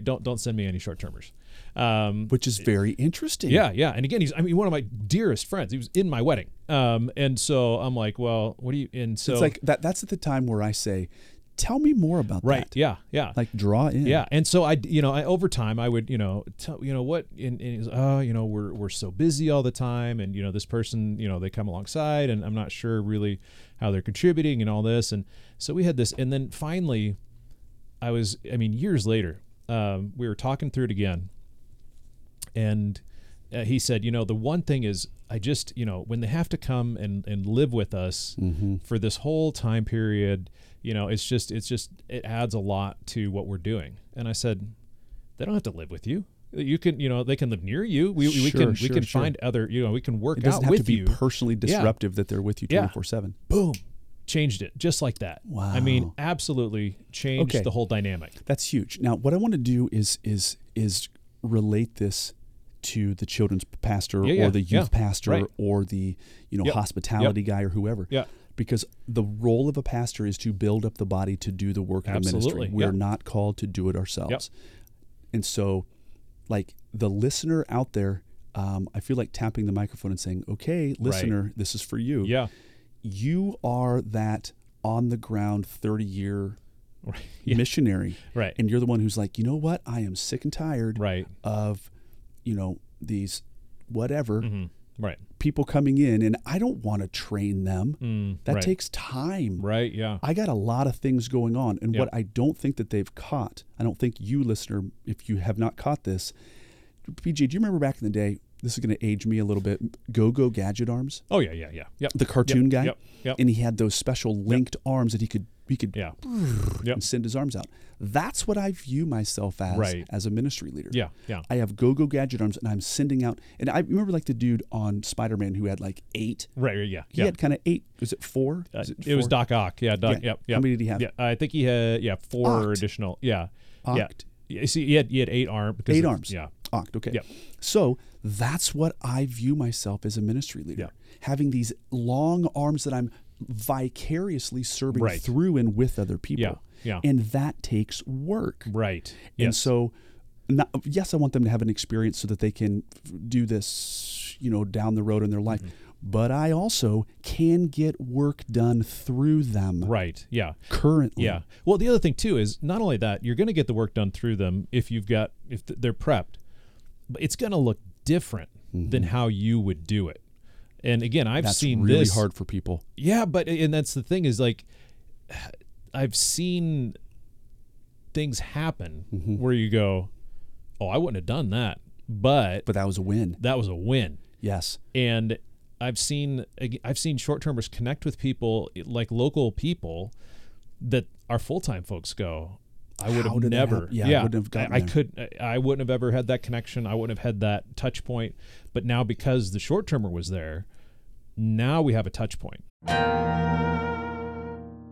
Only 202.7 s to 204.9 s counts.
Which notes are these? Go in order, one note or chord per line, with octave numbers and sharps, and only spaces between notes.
E2 A#2 D#3 A#4 F5 G5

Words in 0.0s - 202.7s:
Don't don't send me any short termers." Um, Which is very interesting. yeah, yeah. And again, he's I mean one of my dearest friends. He was in my wedding. Um, and so I'm like, well, what do you? And so It's like that that's at the time where I say tell me more about right. that. Yeah. Yeah. Like draw in. Yeah, and so I, you know, I, over time I would, you know, tell, you know what, and, and he's, oh, you know, we're we're so busy all the time, and you know, this person, you know, they come alongside, and I'm not sure really how they're contributing and all this, and so we had this, and then finally, I was, I mean, years later, um, we were talking through it again, and uh, he said, you know, the one thing is, I just, you know, when they have to come and and live with us Mm-hmm. for this whole time period, you know, it's just, it's just, it adds a lot to what we're doing. And I said, they don't have to live with you. You can, you know, they can live near you. We, we Sure, can, we can sure. find other, you know, we can work It doesn't out have to be you. personally disruptive that they're with you Yeah. 24 7. Boom, changed it just like that. Wow. I mean, absolutely changed Okay. the whole dynamic. That's huge. Now, what I want to do is is is relate this to the children's pastor Yeah, yeah, or the youth yeah, pastor right. or the you know Yep, hospitality guy or whoever. Yeah. Because the role of a pastor is to build up the body to do the work of the ministry. We're not called to do it ourselves. And so, like the listener out there, um, I feel like tapping the microphone and saying, "Okay, listener, this is for you. Yeah. You are that on the ground thirty year Right. Yeah. missionary." Right. and you're the one who's like, you know what? I am sick and tired Right. of, you know, these whatever hmm Right. people coming in, and I don't want to train them. Mm, That right. takes time. Right. Yeah. I got a lot of things going on, and Yeah. what I don't think that they've caught, I don't think you, listener, if you have not caught this, PJ, do you remember back in the day? This is going to age me a little bit. Go Go Gadget Arms, Oh yeah. Yeah. Yeah. Yep. the cartoon Yep, guy, Yep. Yep. and he had those special linked arms that he could he could Yeah. Yep. and send his arms out. That's what I view myself as Right. as a ministry leader. Yeah. Yeah. I have go go gadget arms and I'm sending out and I remember like the dude on Spider Man who had like eight. Right. Yeah. He yeah. had kind of eight. Was it four? Uh, Was it, was? Doc Ock. Yeah. Doc. Yeah. Yep. Yep. How many did he have? Yeah. I think he had yeah four Oct. additional. Yeah. Yeah. Oct. Yeah. See, he had he had eight arms. Eight of- arms. Yeah. Oct, okay. Yep. So that's what I view myself as a ministry leader. Having these long arms that I'm vicariously serving Right. through and with other people. Yeah. Yeah. And that takes work. Right. And Yes. so, not, yes, I want them to have an experience so that they can do this, you know, down the road in their life. Mm-hmm. But I also can get work done through them right. Yeah. currently. Yeah. Well, the other thing too is not only that you're going to get the work done through them if you've got if th- they're prepped, but it's going to look different than how you would do it. And again, I've. That's seen really this. hard for people. Yeah, but and that's the thing is like I've seen things happen Mm-hmm. where you go, "Oh, I wouldn't have done that," but, But that was a win. that was a win. Yes. And I've seen I've seen short termers connect with people like local people that our full time folks go. I would How have never. happen? Yeah, I wouldn't have gotten I, I could. I wouldn't have ever had that connection. I wouldn't have had that touch point. But now because the short termer was there, now we have a touch point.